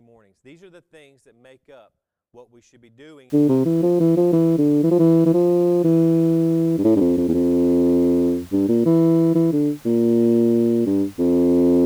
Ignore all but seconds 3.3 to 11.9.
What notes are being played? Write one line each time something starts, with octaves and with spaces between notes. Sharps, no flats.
D3
C3
E3
F3
E3
F3
E3
D3
E3
F3
E3
E3
F3
E3
G2
A2
G2
F2
F2
E2
F2
G2
A#2
E3
E3
D3
A#2
G2
F2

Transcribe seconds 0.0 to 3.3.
mornings. These are the things that make up what we should be doing